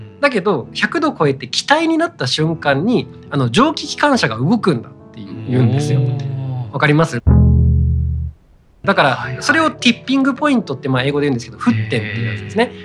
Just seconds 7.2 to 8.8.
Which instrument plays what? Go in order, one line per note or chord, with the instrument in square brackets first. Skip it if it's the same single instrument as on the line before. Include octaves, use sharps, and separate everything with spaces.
[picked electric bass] D#2 B2 E3 G#3